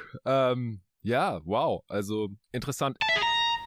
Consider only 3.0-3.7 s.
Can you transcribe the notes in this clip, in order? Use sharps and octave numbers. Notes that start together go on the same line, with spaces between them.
A5
E5
G#4
A#5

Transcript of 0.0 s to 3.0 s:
ähm, ja, wow. Also interessant.